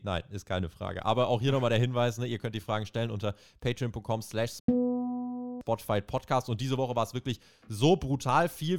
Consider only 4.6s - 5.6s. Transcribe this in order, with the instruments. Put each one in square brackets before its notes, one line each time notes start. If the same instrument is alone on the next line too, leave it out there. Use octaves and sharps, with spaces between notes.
[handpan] B3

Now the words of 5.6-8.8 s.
Podcast. Und diese Woche war es wirklich so brutal viel.